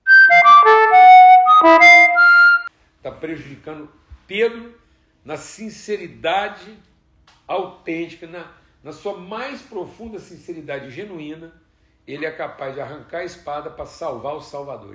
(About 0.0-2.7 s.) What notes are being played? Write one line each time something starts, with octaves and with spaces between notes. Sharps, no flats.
G6
F5
D6
A4
F#5
D#6
E4
F5
F6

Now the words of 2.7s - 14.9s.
está prejudicando Pedro na sinceridade autêntica, na, na sua mais profunda sinceridade genuína, ele é capaz de arrancar a espada para salvar o Salvador.